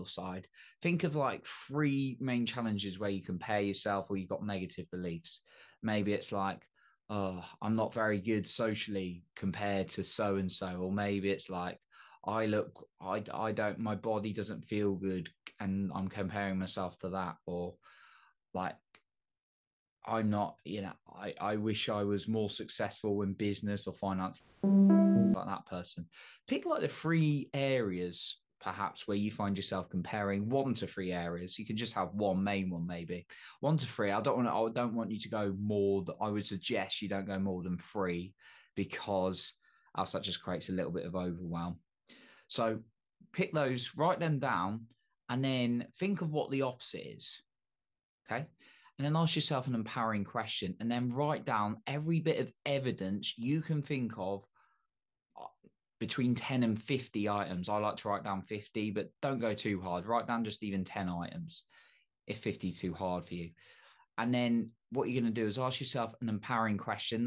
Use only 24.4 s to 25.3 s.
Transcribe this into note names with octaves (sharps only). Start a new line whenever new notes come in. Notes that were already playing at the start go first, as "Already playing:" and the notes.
G3
E4
A#2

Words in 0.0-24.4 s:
side, think of like three main challenges where you compare yourself or you've got negative beliefs. Maybe it's like, oh, I'm not very good socially compared to so and so, or maybe it's like I look, I, I don't, my body doesn't feel good, and I'm comparing myself to that, or like I'm not, you know, I, I wish I was more successful in business or finance